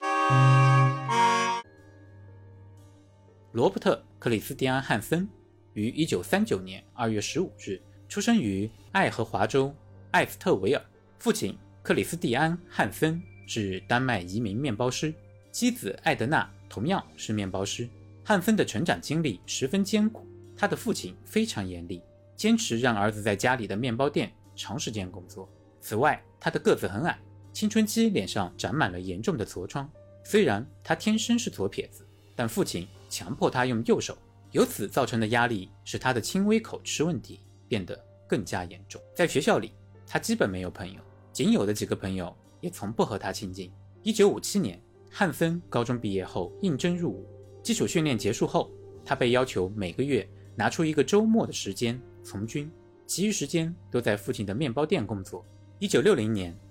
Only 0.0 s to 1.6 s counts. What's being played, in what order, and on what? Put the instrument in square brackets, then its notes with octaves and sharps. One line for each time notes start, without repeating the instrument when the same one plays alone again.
[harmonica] D#4 G4 C#5
[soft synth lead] C3
[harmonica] F#3 A#3 C#6 [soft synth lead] A#5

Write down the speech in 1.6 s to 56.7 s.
罗伯特·克里斯蒂安·汉森于一九三九年二月十五日出生于爱荷华州艾斯特维尔。父亲克里斯蒂安·汉森是丹麦移民面包师，妻子艾德娜同样是面包师。汉森的成长经历十分艰苦，他的父亲非常严厉，坚持让儿子在家里的面包店长时间工作。此外，他的个子很矮，青春期脸上长满了严重的痤疮。虽然他天生是左撇子，但父亲强迫他用右手，由此造成的压力使他的轻微口吃问题变得更加严重。在学校里，他基本没有朋友，仅有的几个朋友也从不和他亲近。一九五七年，汉森高中毕业后应征入伍。基础训练结束后，他被要求每个月拿出一个周末的时间从军，其余时间都在父亲的面包店工作。一九六零年，